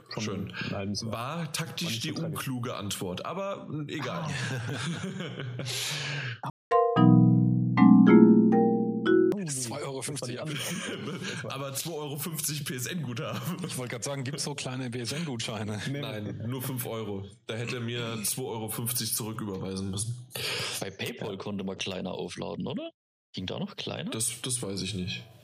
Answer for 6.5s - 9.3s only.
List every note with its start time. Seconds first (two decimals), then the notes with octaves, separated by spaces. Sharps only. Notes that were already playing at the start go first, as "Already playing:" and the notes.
6.71 A#4 B4 F5 C6
6.96 B2 E3 F#3 B3 D#4
7.77 F#3 G#3 A3 C4 D4
8.07 A3 A#3 E4 F4 G#4
8.52 A#4 G5
9.06 E4 F#4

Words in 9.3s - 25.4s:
2,50 Euro. aber 2,50 Euro PSN-Guthaben. Ich wollte gerade sagen, gibt es so kleine PSN-Gutscheine? Nein, nur 5 Euro. Da hätte er mir 2,50 Euro zurücküberweisen müssen. Bei PayPal ja. konnte man kleiner aufladen, oder? Ging da noch kleiner? Das, das weiß ich nicht.